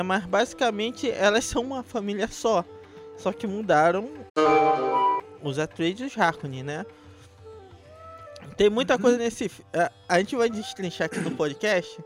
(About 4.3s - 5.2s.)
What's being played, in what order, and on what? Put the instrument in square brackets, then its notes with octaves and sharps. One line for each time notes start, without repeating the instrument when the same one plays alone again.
[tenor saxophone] D#3
[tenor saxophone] D3 [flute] G5
[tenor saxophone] C3
[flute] B5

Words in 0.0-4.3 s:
Mas basicamente elas são uma família só, só que mudaram